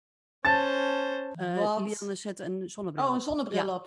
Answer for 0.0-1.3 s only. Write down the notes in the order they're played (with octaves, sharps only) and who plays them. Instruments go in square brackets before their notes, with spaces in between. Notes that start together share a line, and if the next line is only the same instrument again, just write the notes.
[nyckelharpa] C#4 C5 [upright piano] A5 A6